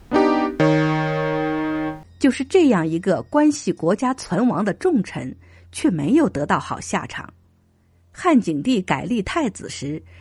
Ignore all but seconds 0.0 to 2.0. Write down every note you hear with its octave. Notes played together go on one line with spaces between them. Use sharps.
B3 D4 D#4 G4
D#3 C#5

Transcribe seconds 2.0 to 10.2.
就是这样一个关系国家存亡的重臣，却没有得到好下场。汉景帝改立太子时，